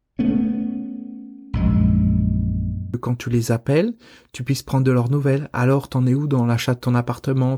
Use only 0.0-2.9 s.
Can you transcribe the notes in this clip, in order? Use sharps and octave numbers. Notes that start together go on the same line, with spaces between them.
A3 B3 C#4
A#1 F#2 G#3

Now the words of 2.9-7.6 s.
quand tu les appelles, tu puisses prendre de leurs nouvelles. Alors, t'en es où dans l'achat de ton appartement?